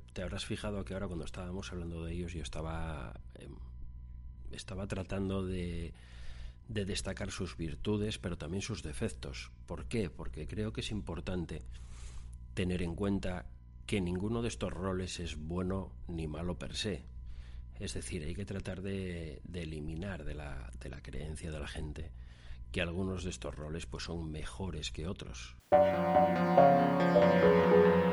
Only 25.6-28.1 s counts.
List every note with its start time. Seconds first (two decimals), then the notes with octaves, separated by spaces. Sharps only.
25.72 F#2 D5 F#5
25.93 F3
26.14 F#2 D5 F#5
26.36 F3
26.57 C#3 C#5 F5
26.79 C#3
27.00 F3
27.14 B4 D5
27.22 F#2
27.42 F2 G#4 B4
27.63 F#3
27.71 G#4 B4
27.85 F2